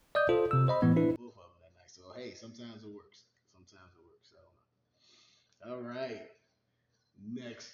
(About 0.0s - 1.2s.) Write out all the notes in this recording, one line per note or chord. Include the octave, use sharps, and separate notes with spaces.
D5 D#5 D#6 G6
F4 A4 C5
C3 E6
C5 D#5 B5
A2 E3 B3
D4 E4 B4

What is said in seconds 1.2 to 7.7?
both of them that night. So hey, sometimes it works. Sometimes it works. I don't know. All right. Next